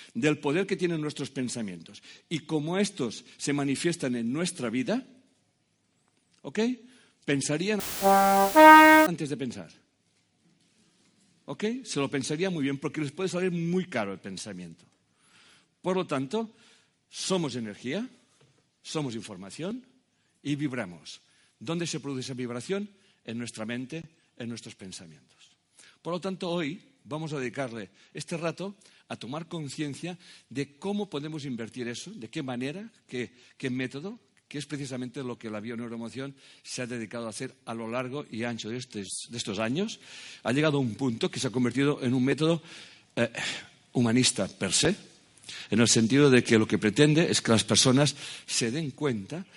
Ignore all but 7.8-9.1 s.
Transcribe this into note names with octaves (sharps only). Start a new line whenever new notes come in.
G3
D#4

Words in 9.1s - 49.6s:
antes de pensar. ¿Ok? Se lo pensarían muy bien porque les puede salir muy caro el pensamiento. Por lo tanto, somos energía, somos información y vibramos. ¿Dónde se produce esa vibración? En nuestra mente, en nuestros pensamientos. Por lo tanto, hoy vamos a dedicarle este rato a tomar conciencia de cómo podemos invertir eso, de qué manera, qué, método, que es precisamente lo que la bioneuromoción se ha dedicado a hacer a lo largo y ancho de, estos años. Ha llegado a un punto que se ha convertido en un método eh, humanista per se, en el sentido de que lo que pretende es que las personas se den cuenta